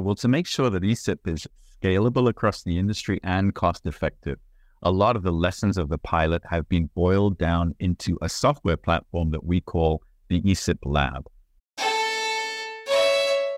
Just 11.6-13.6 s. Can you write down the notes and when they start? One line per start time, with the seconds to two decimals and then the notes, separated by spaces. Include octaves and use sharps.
11.78 A4
12.86 C#5 E5